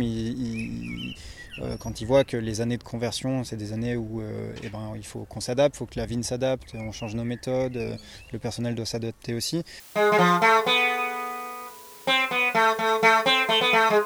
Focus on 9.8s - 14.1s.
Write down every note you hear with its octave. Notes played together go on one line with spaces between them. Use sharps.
G#3
G#3
F3
A3
B3
C4
B3
A3
A3
A3
C4
A3
B3
A3
G#3